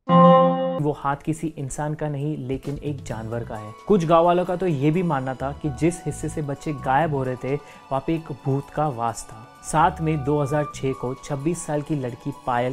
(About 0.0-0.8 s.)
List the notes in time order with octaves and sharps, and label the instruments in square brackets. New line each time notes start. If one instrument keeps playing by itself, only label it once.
[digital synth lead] F3 [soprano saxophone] C4
[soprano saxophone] C4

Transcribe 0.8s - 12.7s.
वो हाथ किसी इंसान का नहीं, लेकिन एक जानवर का है। कुछ गाँव वालों का तो ये भी मानना था कि जिस हिस्से से बच्चे गायब हो रहे थे, वहाँ पे एक भूत का वास था। सात मई 2006 को 26 साल की लड़की पायल